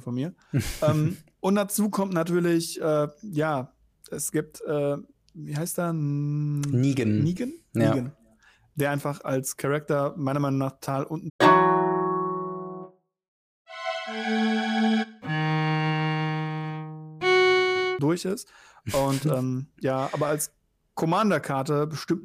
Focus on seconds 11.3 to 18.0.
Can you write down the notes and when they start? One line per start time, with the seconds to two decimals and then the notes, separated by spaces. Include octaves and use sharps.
11.40 E3 F#3 A3 D#4 F#4 C#5
13.65 E5 F#5 C6
14.04 A3 F#5 G5 G#6
15.26 D#3
17.23 F#4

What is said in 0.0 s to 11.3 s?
von mir. ähm, und dazu kommt natürlich, äh, ja, es gibt, äh, wie heißt der? Negan. Negan? Ja. Negan. Der einfach als Charakter meiner Meinung nach total unten